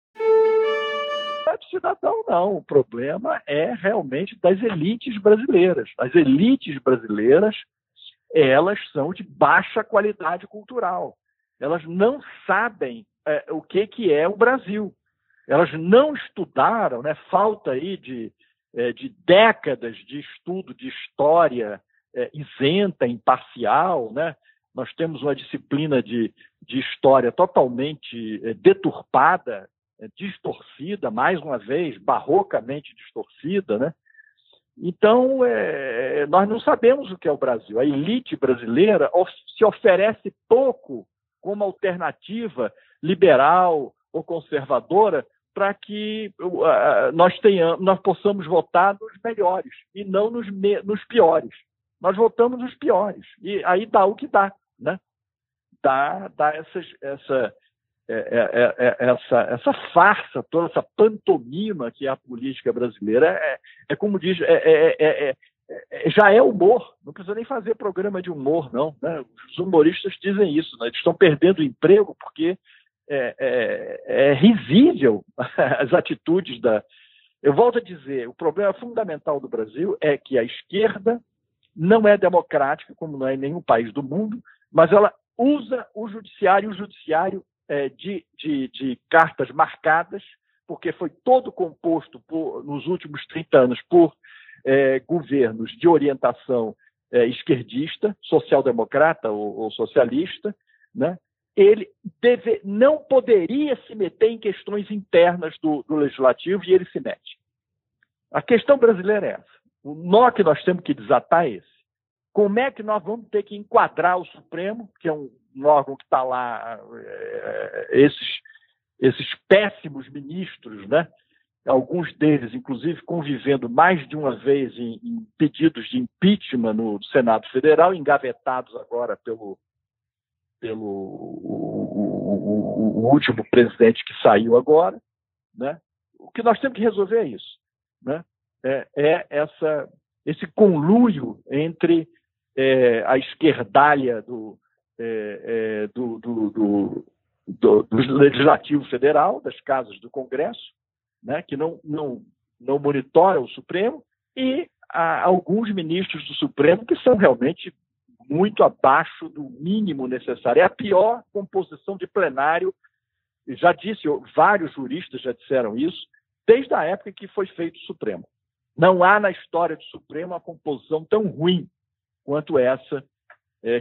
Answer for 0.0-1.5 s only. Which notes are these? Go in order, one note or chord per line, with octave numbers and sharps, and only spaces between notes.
A4
D5
D5